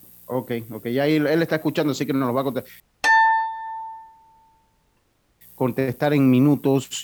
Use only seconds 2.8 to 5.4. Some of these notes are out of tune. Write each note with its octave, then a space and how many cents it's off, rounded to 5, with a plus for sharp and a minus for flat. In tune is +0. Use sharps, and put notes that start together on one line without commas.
A5 +25